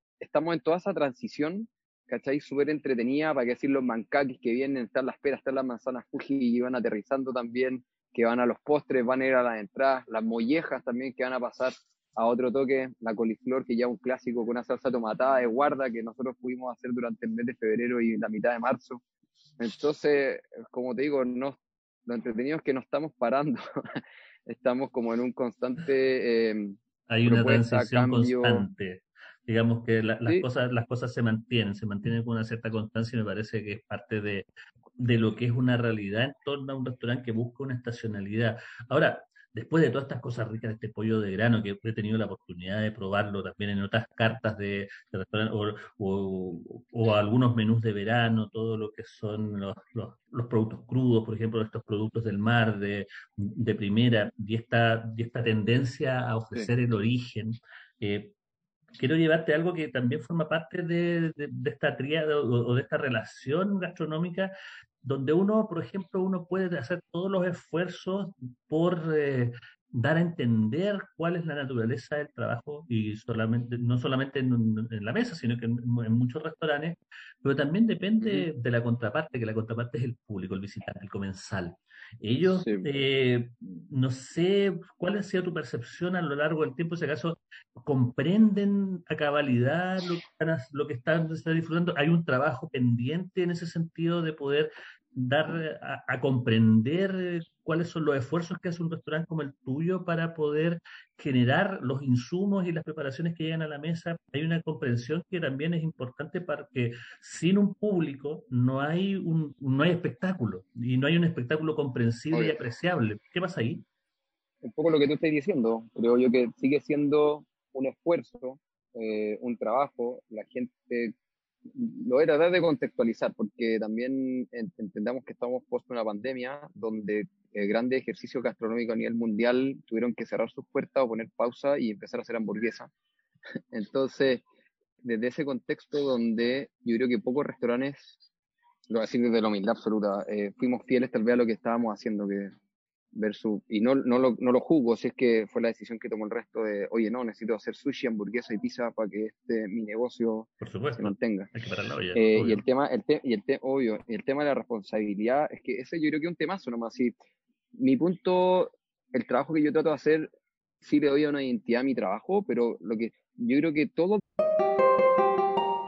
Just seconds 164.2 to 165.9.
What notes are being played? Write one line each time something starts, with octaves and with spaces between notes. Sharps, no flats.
D#5
G4
C5
C5
G4
G4
A#5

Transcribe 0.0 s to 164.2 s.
estamos en toda esa transición, ¿cachai? Súper entretenida, para que decir los mancaquis que vienen, están las peras, están las manzanas Fuji y van aterrizando también, que van a los postres, van a ir a las entradas, las mollejas también que van a pasar a otro toque, la coliflor que ya es un clásico con una salsa tomatada de guarda que nosotros pudimos hacer durante el mes de febrero y la mitad de marzo. Entonces, como te digo, no, lo entretenido es que no estamos parando, estamos como en un constante... Eh, Hay una transición constante. Digamos que las, cosas, las cosas se mantienen, se mantienen con una cierta constancia y me parece que es parte de, de lo que es una realidad en torno a un restaurante que busca una estacionalidad. Ahora, después de todas estas cosas ricas de este pollo de grano, que he tenido la oportunidad de probarlo también en otras cartas de, restaurante o, algunos menús de verano, todo lo que son los, los, productos crudos, por ejemplo, estos productos del mar de, de primera, y esta, y esta tendencia a ofrecer el origen. Eh, quiero llevarte algo que también forma parte de, esta tríada o, de esta relación gastronómica, donde uno, por ejemplo, uno puede hacer todos los esfuerzos por eh, dar a entender cuál es la naturaleza del trabajo y solamente no solamente en, la mesa, sino que en, muchos restaurantes, pero también depende de la contraparte, que la contraparte es el público, el visitante, el comensal. Ellos, eh, no sé cuál ha sido tu percepción a lo largo del tiempo, si acaso comprenden a cabalidad lo que están, lo que están, disfrutando. Hay un trabajo pendiente en ese sentido de poder dar a, comprender cuáles son los esfuerzos que hace un restaurante como el tuyo para poder generar los insumos y las preparaciones que llegan a la mesa. Hay una comprensión que también es importante para que sin un público no hay un no hay espectáculo y no hay un espectáculo comprensible y apreciable. ¿Qué pasa ahí? Un poco lo que tú estás diciendo, creo yo que sigue siendo un esfuerzo, eh, un trabajo, la gente lo voy a tratar de contextualizar porque también entendamos que estamos post una pandemia donde eh, grandes ejercicios gastronómicos a nivel mundial tuvieron que cerrar sus puertas o poner pausa y empezar a hacer hamburguesa. Entonces, desde ese contexto donde yo creo que pocos restaurantes, lo voy a decir desde la humildad absoluta, eh, fuimos fieles tal vez a lo que estábamos haciendo, que versus, y no, no, lo, no lo juzgo, si es que fue la decisión que tomó el resto de, oye, no, necesito hacer sushi, hamburguesa y pizza para que este, mi negocio se mantenga. Eh, y el tema, el y el obvio, el tema de la responsabilidad, es que ese yo creo que es un temazo nomás, si mi punto, el trabajo que yo trato de hacer, sí le doy una identidad a mi trabajo, pero lo que yo creo que todos